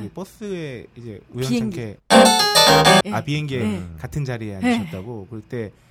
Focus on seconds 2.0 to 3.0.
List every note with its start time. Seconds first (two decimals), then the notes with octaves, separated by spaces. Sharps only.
2.11 G2 A3 A#3 C4
2.25 A4 F#5
2.39 G#4
2.55 A4 B4 D5 D#5
2.67 C#2 D#3 A#4
2.85 B2 E3 F#3 G3 B3